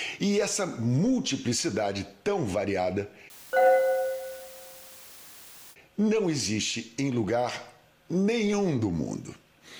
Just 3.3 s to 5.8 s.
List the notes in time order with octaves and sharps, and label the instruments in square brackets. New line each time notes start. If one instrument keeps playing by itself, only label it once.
[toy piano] C5 F#5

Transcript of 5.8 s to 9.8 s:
não existe em lugar nenhum do mundo.